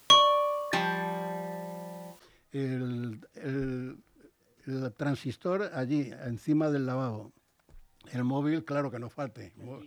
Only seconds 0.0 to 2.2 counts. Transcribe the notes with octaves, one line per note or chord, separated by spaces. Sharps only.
D5 C#6
F3 G3 A5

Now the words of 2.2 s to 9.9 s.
el, el transistor allí, encima del lavabo. El móvil, claro que no falte.